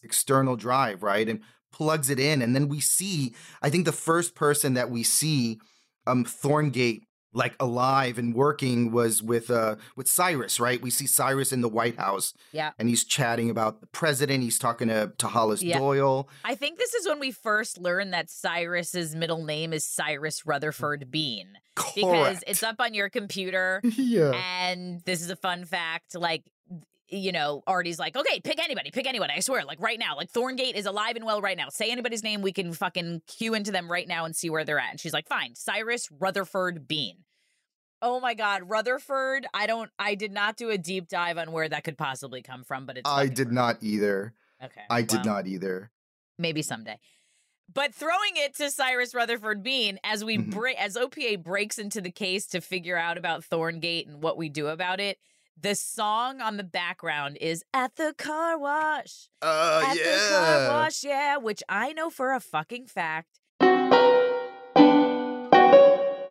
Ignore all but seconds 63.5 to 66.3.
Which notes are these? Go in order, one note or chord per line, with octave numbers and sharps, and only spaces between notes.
C4 F#4
A#4 B4 G5
B3 D4 B4 G5
B3 F#4 G5
C#5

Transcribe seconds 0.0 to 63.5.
external drive, right? And plugs it in and then we see I think the first person that we see um Thorngate like alive and working was with uh with Cyrus, right? We see Cyrus in the White House Yeah. and he's chatting about the president. He's talking to, to Hollis Yeah. Doyle. I think this is when we first learned that Cyrus's middle name is Cyrus Rutherford Beene. Because it's up on your computer. yeah. And this is a fun fact. Like, you know, Artie's like, okay, pick anybody, pick anyone. I swear, like right now, like Thorngate is alive and well right now. Say anybody's name, we can fucking cue into them right now and see where they're at. And she's like, fine, Cyrus Rutherford Beene. Oh my God, Rutherford. I don't, I did not do a deep dive on where that could possibly come from, but it's. I did not either. Okay. I did not either. Maybe someday. But throwing it to Cyrus Rutherford Beene as we Mhm. break as OPA breaks into the case to figure out about Thorngate and what we do about it, the song on the background is at the car wash. Uh at the car wash, yeah, which I know for a fucking fact